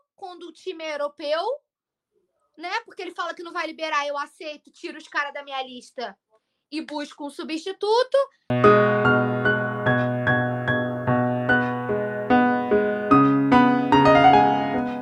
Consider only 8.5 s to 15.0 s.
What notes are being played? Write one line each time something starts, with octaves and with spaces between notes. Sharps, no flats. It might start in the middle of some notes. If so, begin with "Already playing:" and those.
Already playing: B2
G#3 D#6
B2 F6
G#3 F#6
B2 G#6
B2 G#6
B2 G#6
B2
B3 F#6
G#3
B3
G#3
C#3 D#6
B3 B5
C#3 A#5
D#5
F5
F#5
G#3 G#5
B3